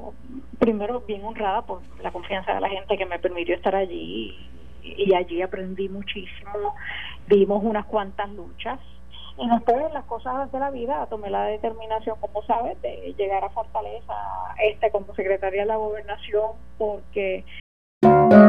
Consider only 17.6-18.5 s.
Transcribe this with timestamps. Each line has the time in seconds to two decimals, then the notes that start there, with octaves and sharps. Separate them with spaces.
18.03 D2 F#4 F5
18.31 G#3 C#5 D#5 E5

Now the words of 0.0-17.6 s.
primero bien honrada por la confianza de la gente que me permitió estar allí y, allí aprendí muchísimo, vimos unas cuantas luchas y después las cosas de la vida tomé la determinación, como sabes, de llegar a Fortaleza este como secretaria de la gobernación porque